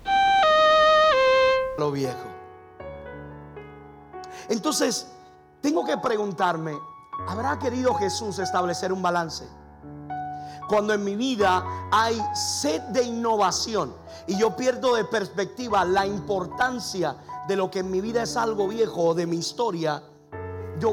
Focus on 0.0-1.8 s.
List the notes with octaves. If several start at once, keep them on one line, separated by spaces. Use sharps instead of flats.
G5
D#5
C5